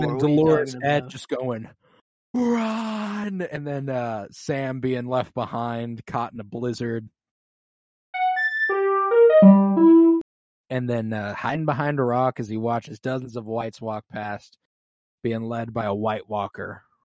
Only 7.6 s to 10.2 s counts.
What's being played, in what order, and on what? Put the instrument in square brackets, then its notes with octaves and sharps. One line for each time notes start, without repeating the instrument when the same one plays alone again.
[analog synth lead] F#5
A6
G4
A#4
D#5
G3
E4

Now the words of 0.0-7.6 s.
and then What Dolorous Edd about? just going run, and then uh, Sam being left behind, caught in a blizzard,